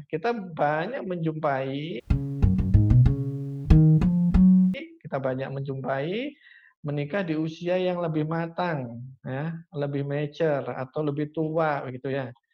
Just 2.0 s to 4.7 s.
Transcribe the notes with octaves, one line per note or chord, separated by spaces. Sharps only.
C#3
F#2
F#2
G#2
B2
C#3
D#3
F3
F#3